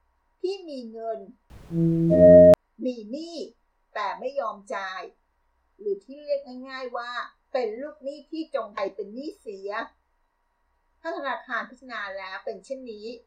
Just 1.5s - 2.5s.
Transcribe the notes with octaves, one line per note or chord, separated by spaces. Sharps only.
E3
F2 D#5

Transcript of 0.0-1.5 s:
ที่มีเงิน